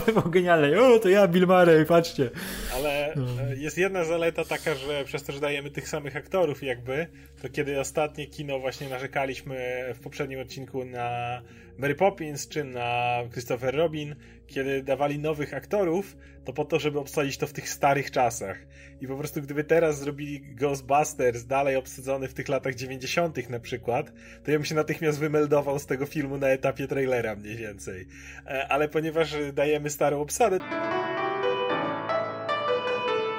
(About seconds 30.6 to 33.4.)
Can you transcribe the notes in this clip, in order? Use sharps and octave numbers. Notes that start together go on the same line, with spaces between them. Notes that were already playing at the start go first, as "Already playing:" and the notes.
Already playing: B1 D4
E4
E4
F#4
G4
B4
A1 A2 E3 A3 C#4 D5
E5
D5
B4
B4
A4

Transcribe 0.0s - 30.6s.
by było genialne. O, to ja, Bill Murray, patrzcie. Ale e, jest jedna zaleta taka, że przez to, że dajemy tych samych aktorów jakby, to kiedy ostatnie kino właśnie narzekaliśmy w poprzednim odcinku na Mary Poppins czy na Christopher Robin, kiedy dawali nowych aktorów, to po to, żeby obsadzić to w tych starych czasach. I po prostu gdyby teraz zrobili Ghostbusters dalej obsadzony w tych latach 90. na przykład, to ja bym się natychmiast wymeldował z tego filmu na etapie trailera mniej więcej. E, ale ponieważ dajemy starą obsadę,